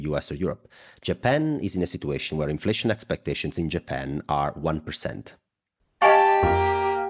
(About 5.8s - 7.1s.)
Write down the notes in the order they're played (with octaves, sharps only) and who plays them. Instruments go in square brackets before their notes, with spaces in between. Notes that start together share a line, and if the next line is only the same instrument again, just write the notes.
[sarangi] G4 [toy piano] D#5 G#5 C#6 [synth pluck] F5 [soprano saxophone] A5
[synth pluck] F2 [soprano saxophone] A#3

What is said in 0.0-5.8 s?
US or Europe. Japan is in a situation where inflation expectations in Japan are 1%.